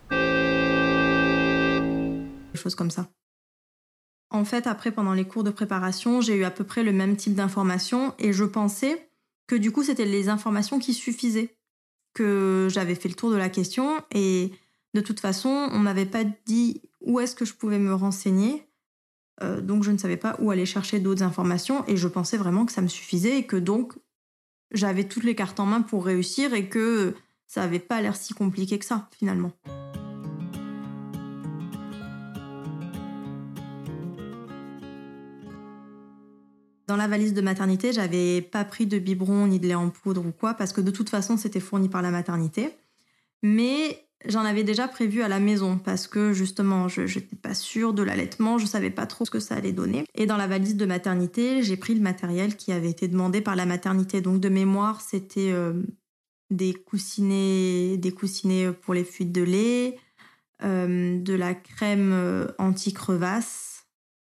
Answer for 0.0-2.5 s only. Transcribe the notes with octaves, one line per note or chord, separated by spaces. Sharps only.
A1 G4 C5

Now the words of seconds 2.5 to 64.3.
choses comme ça. En fait, après, pendant les cours de préparation, j'ai eu à peu près le même type d'informations et je pensais que du coup, c'était les informations qui suffisaient que j'avais fait le tour de la question et de toute façon, on m'avait pas dit où est-ce que je pouvais me renseigner. Euh, donc je ne savais pas où aller chercher d'autres informations et je pensais vraiment que ça me suffisait et que donc j'avais toutes les cartes en main pour réussir et que ça n'avait pas l'air si compliqué que ça finalement. Dans la valise de maternité, j'avais pas pris de biberon ni de lait en poudre ou quoi, parce que de toute façon, c'était fourni par la maternité. Mais j'en avais déjà prévu à la maison parce que justement, je n'étais pas sûre de l'allaitement, je savais pas trop ce que ça allait donner. Et dans la valise de maternité, j'ai pris le matériel qui avait été demandé par la maternité. Donc de mémoire, c'était euh, des coussinets, des coussinets pour les fuites de lait, euh, de la crème euh, anti-crevasse,